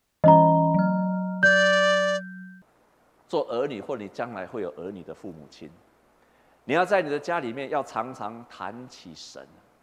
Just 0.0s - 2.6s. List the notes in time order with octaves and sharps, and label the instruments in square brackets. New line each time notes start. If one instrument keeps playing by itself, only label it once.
[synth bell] E3 C#4 B5 [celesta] D#5 A#5
[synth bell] F#3 F6
[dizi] D5 [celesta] G6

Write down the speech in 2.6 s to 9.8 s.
做儿女，或你将来会有儿女的父母亲，你要在你的家里面要常常谈起神，